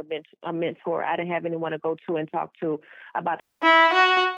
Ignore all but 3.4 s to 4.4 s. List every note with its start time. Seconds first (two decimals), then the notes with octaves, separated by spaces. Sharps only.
3.63 E4
3.93 F#4